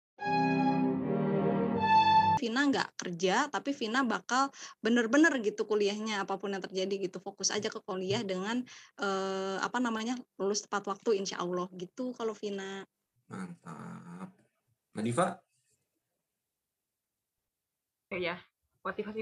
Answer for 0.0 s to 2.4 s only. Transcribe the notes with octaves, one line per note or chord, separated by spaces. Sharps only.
E2 C3 E3 G3 G#5
D#2 C#3 E3 G3 A#3
G1 G2 E3 A5